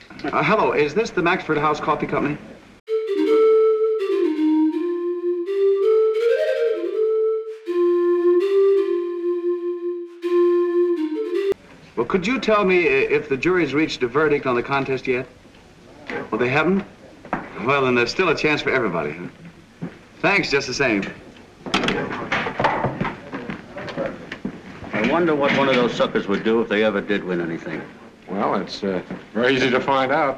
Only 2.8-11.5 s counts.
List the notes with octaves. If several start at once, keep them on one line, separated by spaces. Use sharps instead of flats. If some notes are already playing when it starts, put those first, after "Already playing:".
A4
G4
D#4
A4
G4
F4
D#4
D#4
F4
G4
A4
A4
A#4
C5
D#5
C5
A#4
A4
F4
G4
A4
F4
G4
F4
F4
D#4
A4
F4
G4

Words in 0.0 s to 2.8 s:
Uh, hello, is this the Maxford House Coffee Company?